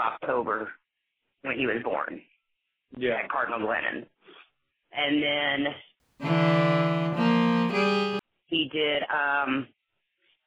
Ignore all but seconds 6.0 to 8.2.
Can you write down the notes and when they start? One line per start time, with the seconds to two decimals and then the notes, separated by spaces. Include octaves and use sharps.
6.23 D3 E3 D4
7.15 F3 A#3
7.72 G3 G#4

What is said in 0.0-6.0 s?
October when he was born Yeah. at Cardinal Glennon. And then